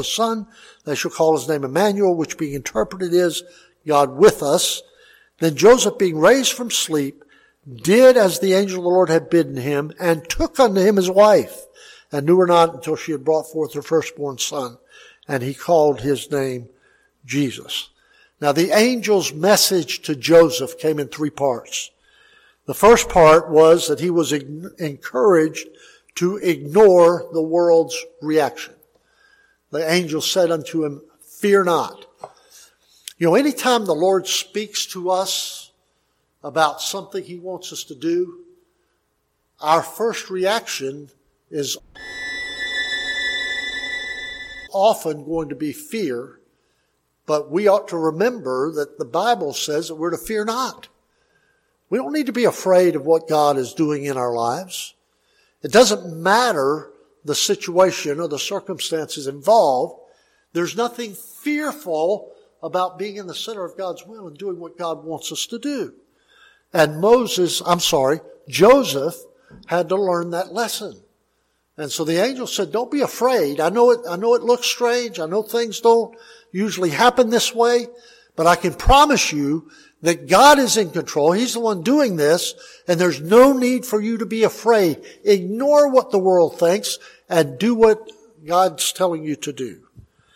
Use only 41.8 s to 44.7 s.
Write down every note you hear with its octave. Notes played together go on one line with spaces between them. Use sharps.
A6 B6